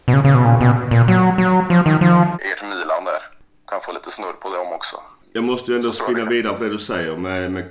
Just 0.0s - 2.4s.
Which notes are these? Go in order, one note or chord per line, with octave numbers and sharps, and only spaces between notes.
B2
C#3
C#3
B2
A#2
B2
A#2
F#3
F#3
F3
D#3
F3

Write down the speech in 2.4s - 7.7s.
ert Milan där. Kan få lite snurr på dem också. Jag måste ju ändå spinna vidare på det du säger med, med